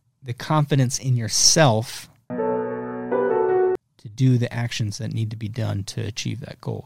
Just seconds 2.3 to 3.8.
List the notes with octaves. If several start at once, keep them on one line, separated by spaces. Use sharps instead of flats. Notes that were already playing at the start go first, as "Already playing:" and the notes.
Already playing: B2 F#3 B3
A4 C#5
G4 B4
F#4 A4
F#4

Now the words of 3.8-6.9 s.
to do the actions that need to be done to achieve that goal.